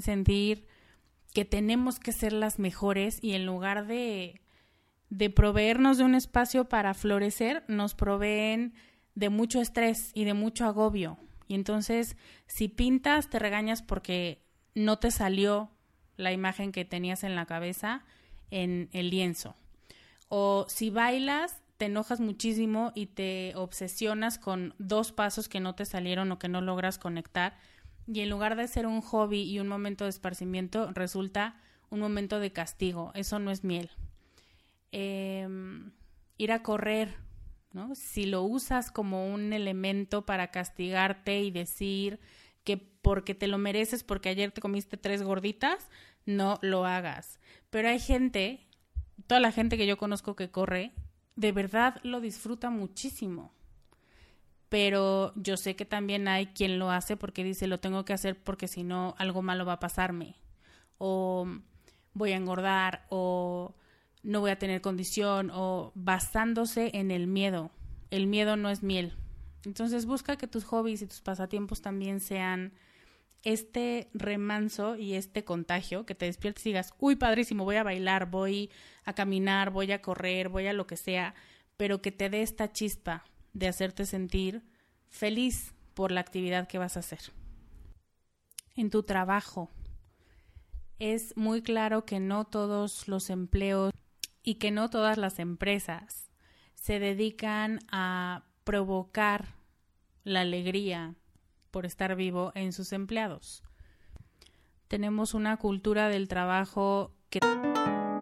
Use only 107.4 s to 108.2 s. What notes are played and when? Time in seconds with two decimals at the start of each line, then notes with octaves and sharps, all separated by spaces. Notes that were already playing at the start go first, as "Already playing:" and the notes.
107.41 B3 A#4
107.63 D4
107.75 A4
107.86 G#3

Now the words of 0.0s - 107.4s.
sentir que tenemos que ser las mejores y en lugar de, de proveernos de un espacio para florecer, nos proveen de mucho estrés y de mucho agobio. Y entonces, si pintas, te regañas porque no te salió la imagen que tenías en la cabeza en el lienzo. O si bailas, te enojas muchísimo y te obsesionas con dos pasos que no te salieron o que no logras conectar y en lugar de ser un hobby y un momento de esparcimiento resulta un momento de castigo. Eso no es miel. Em, ir a correr, ¿no? Si lo usas como un elemento para castigarte y decir que porque te lo mereces porque ayer te comiste tres gorditas, no lo hagas. Pero hay gente, toda la gente que yo conozco que corre, de verdad lo disfruta muchísimo. Pero yo sé que también hay quien lo hace porque dice lo tengo que hacer porque si no algo malo va a pasarme. O voy a engordar o no voy a tener condición o basándose en el miedo. El miedo no es miel. Entonces busca que tus hobbies y tus pasatiempos también sean este remanso y este contagio, que te despiertes y digas, uy, padrísimo, voy a bailar, voy a caminar, voy a correr, voy a lo que sea, pero que te dé esta chispa de hacerte sentir feliz por la actividad que vas a hacer. En tu trabajo, es muy claro que no todos los empleos y que no todas las empresas se dedican a provocar la alegría por estar vivo en sus empleados. Tenemos una cultura del trabajo que